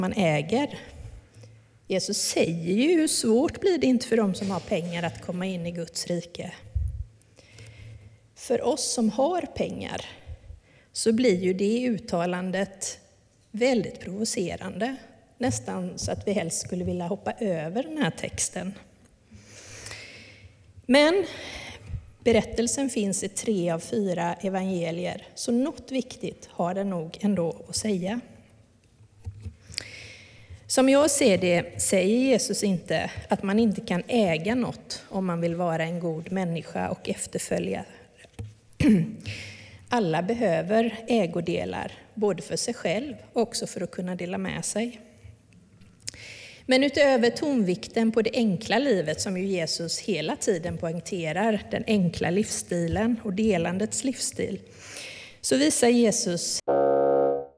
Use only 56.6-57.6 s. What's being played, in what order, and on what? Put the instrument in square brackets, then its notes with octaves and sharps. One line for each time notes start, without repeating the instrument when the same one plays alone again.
[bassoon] C#2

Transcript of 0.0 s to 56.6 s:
man äger. Jesus säger ju hur svårt blir det inte för dem som har pengar att komma in i Guds rike. För oss som har pengar så blir ju det uttalandet väldigt provocerande. Nästan så att vi helst skulle vilja hoppa över den här texten. Men berättelsen finns i tre av fyra evangelier, så något viktigt har den nog ändå att säga. Som jag ser det säger Jesus inte att man inte kan äga något om man vill vara en god människa och efterföljare. Alla behöver ägodelar, både för sig själv och också för att kunna dela med sig. Men utöver tonvikten på det enkla livet som ju Jesus hela tiden poängterar, den enkla livsstilen och delandets livsstil, så visar Jesus